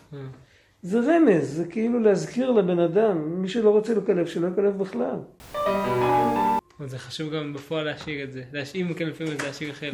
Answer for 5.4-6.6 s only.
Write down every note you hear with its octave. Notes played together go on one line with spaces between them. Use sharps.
D5
G3 D#5
B2
D4 G#5
A#3
G3 A5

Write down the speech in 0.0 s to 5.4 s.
אה. זה רמז, זה כאילו להזכיר לבן אדם, מי שלא רוצה לקלף, שלא יקלף בכלל.